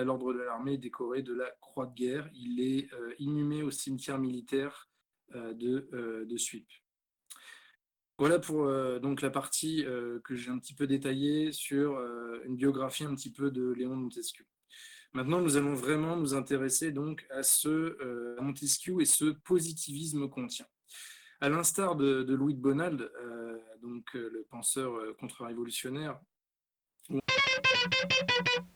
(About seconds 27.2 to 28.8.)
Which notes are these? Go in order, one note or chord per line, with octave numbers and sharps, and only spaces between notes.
C5
C#5
C5
C5
B4
C5
C5
B4
B4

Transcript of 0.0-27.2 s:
l'ordre de l'armée décoré de la Croix de guerre. Il est euh, inhumé au cimetière militaire euh, de, euh, de. Voilà pour donc la partie que j'ai un petit peu détaillée sur une biographie un petit peu de Léon Montesquieu. Maintenant, nous allons vraiment nous intéresser donc à ce Montesquieu et ce positivisme qu'on tient. À l'instar de, Louis de Bonald, donc le penseur contre-révolutionnaire, ou